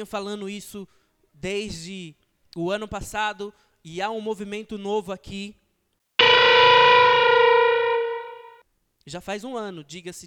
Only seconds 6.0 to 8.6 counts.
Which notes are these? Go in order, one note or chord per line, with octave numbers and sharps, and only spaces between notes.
A#4 B4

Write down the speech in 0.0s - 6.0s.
falando isso desde o ano passado, e há um movimento novo aqui,